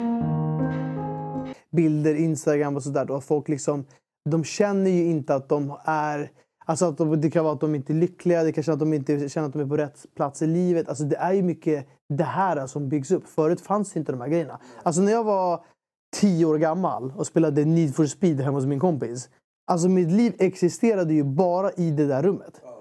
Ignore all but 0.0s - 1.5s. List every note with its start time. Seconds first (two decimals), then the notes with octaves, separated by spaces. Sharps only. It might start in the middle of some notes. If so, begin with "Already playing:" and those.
Already playing: A#3
0.21 D#3
0.59 C4
0.96 G#4
1.34 C4